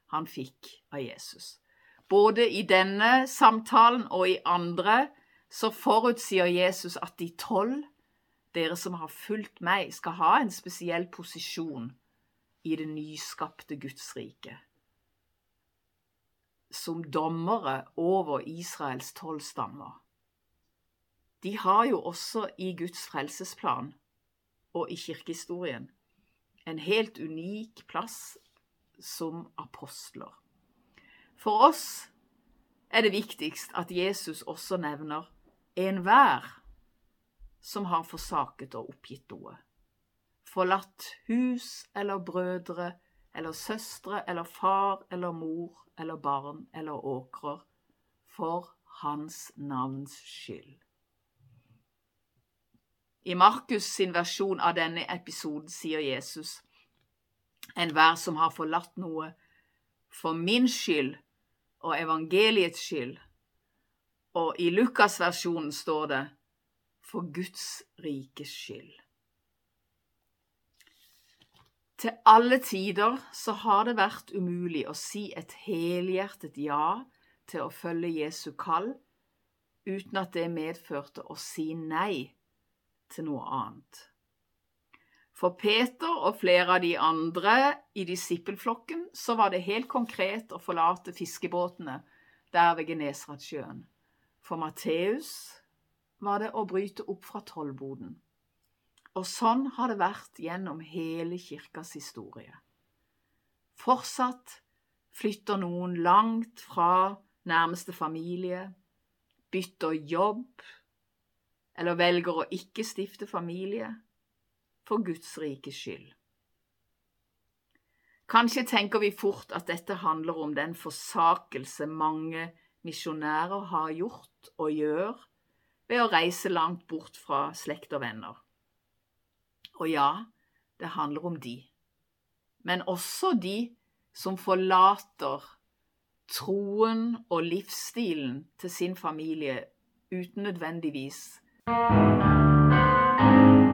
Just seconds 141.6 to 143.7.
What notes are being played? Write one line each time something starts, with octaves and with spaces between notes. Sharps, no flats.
A#3
G#2 B2 E3
D2 G3
B3 C5 F#5
G#2 D3 C4 D4 G#4 A#5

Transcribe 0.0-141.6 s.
han fikk av Jesus. Både i denne samtalen og i andre så forutsier Jesus at de tolv, dere som har fulgt meg, skal ha en spesiell posisjon i det nyskapte Guds rike som dommere over Israels tolv stammer. de har jo også i Guds frelsesplan og i kirkehistorien en helt unik plass som apostler. For oss er det viktigst at Jesus også nevner enhver som har forsaket og oppgitt noe. Forlatt hus eller brødre eller søstre eller far eller mor eller barn eller åkrer for hans navns skyld. I Markus sin versjon av denne episoden sier Jesus enhver som har forlatt noe for min skyld og evangeliets skyld. Og i Lukas-versjonen står det for Guds rikes skyld. Til alle tider så har det vært umulig å si et helhjertet ja til å følge Jesu kall uten at det medførte å si nei til noe annet. For Peter og flere av de andre i disippelflokken så var det helt konkret å forlate fiskebåtene der ved Genesaretsjøen. For Matteus var det å bryte opp fra tollboden. Og sånn har det vært gjennom hele kirkas historie. Fortsatt flytter noen langt fra nærmeste familie, bytter jobb, eller velger å ikke stifte familie for Guds rikes skyld. Kanskje tenker vi fort at dette handler om den forsakelse mange misjonærer har gjort og gjør ved å reise langt bort fra slekt og venner. Og ja, det handler om de, men også de som forlater troen og livsstilen til sin familie uten nødvendigvis